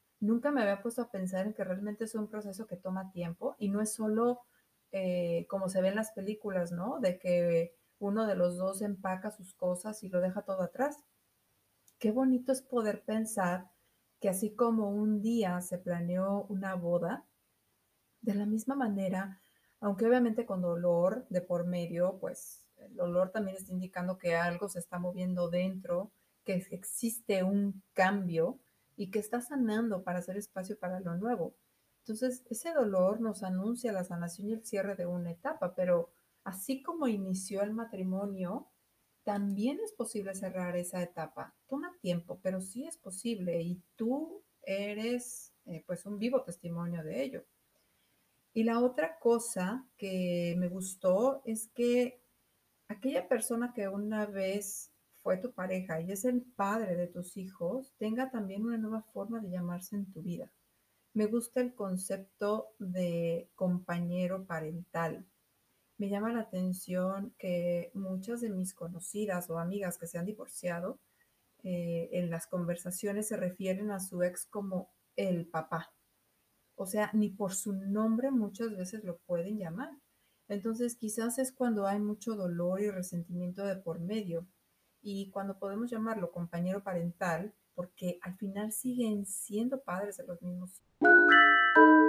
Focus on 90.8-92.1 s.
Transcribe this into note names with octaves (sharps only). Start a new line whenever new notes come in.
D4 F4 G#4 F5 F#6
E6 G6 A6 B6 F#7
D#4 A4 D#5 B5 G6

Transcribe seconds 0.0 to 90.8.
Nunca me había puesto a pensar en que realmente es un proceso que toma tiempo y no es solo eh, como se ve en las películas, ¿no? De que uno de los dos empaca sus cosas y lo deja todo atrás qué bonito es poder pensar que así como un día se planeó una boda, de la misma manera, aunque obviamente con dolor de por medio, pues el dolor también está indicando que algo se está moviendo dentro, que existe un cambio y que está sanando para hacer espacio para lo nuevo. Entonces, ese dolor nos anuncia la sanación y el cierre de una etapa, pero así como inició el matrimonio, también es posible cerrar esa etapa. Toma tiempo, pero sí es posible y tú eres eh, pues un vivo testimonio de ello. Y la otra cosa que me gustó es que aquella persona que una vez fue tu pareja y es el padre de tus hijos, tenga también una nueva forma de llamarse en tu vida. Me gusta el concepto de compañero parental me llama la atención que muchas de mis conocidas o amigas que se han divorciado, eh, en las conversaciones se refieren a su ex como el papá. O sea, ni por su nombre muchas veces lo pueden llamar. Entonces, quizás es cuando hay mucho dolor y resentimiento de por medio. Y cuando podemos llamarlo compañero parental, porque al final siguen siendo padres de los mismos